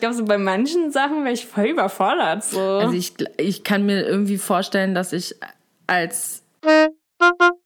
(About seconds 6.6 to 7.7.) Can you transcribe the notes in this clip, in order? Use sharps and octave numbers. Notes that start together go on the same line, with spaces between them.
D#4
F4
F4